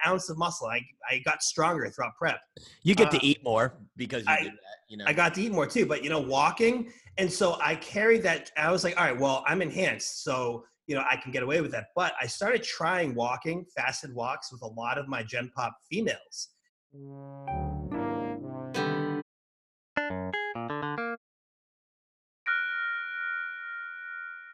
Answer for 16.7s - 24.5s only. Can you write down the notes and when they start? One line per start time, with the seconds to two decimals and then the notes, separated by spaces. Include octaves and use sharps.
16.93 C#3
17.48 D2 F#3 G5
17.91 G#1 C#2 G2 A#3 D4 E4
18.39 C3
18.74 D3 D#3 G3 B3
19.97 D4
20.10 F#2
20.34 G#4
20.55 A#2
20.70 D3
20.83 D3
20.98 A#3
22.46 F6 F#6 A#6 D7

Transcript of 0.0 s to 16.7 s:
ounce of muscle. I, I got stronger throughout prep. You get to um, eat more because you I, did that. You know, I got to eat more too. But you know, walking, and so I carried that. I was like, all right, well, I'm enhanced, so you know, I can get away with that. But I started trying walking, fasted walks with a lot of my Gen Pop females